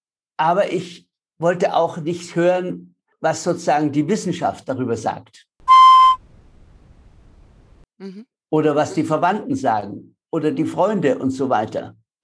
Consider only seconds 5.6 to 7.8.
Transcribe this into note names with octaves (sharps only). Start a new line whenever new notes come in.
C6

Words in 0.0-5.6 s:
Aber ich wollte auch nicht hören, was sozusagen die Wissenschaft darüber sagt.